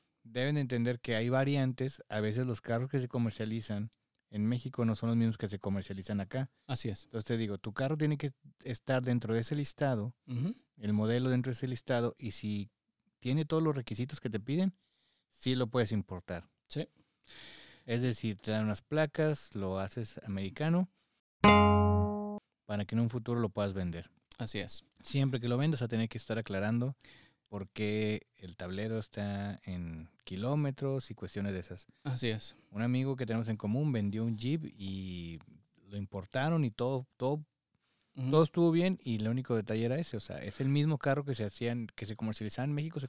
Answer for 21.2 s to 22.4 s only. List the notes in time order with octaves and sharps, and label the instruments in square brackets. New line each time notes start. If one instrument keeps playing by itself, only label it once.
[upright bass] F#2 [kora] G#3 F5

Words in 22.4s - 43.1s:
para que en un futuro lo puedas vender. Así es. Siempre que lo vendas a tener que estar aclarando por qué el tablero está en kilómetros y cuestiones de esas. Así es. Un amigo que tenemos en común vendió un Jeep y lo importaron y todo, todo, Ujú. todo estuvo bien y el único detalle era ese. O sea, es el mismo carro que se hacían, que se comercializaba en México, se